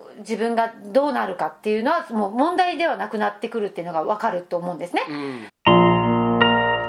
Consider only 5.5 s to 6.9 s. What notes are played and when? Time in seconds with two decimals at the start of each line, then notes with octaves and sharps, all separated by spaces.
5.67 A#1 F3 A#5 C6
6.05 A#3
6.41 A#4 A#5